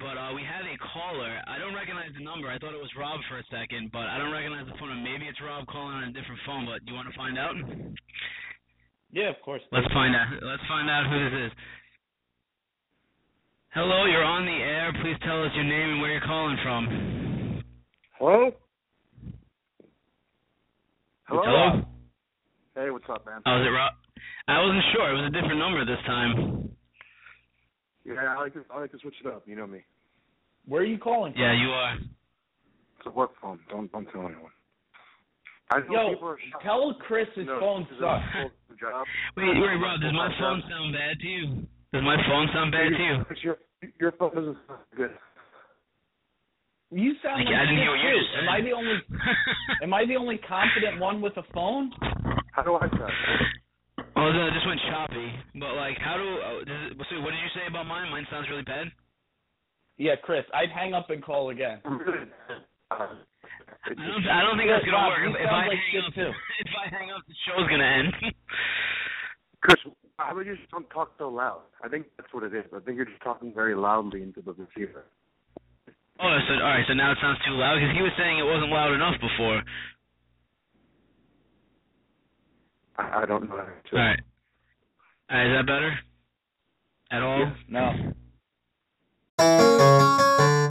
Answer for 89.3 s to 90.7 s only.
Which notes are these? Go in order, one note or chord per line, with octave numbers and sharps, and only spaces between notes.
E3 E4
A#3 C#4
C#3 C#4
C#4
C#4
D3